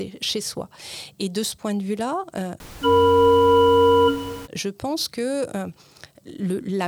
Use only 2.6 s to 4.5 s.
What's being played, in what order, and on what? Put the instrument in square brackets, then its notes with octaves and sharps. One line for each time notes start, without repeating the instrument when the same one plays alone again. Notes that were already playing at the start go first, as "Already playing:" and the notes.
[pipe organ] F#2 A#4 B5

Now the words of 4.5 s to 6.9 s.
je pense que euh, la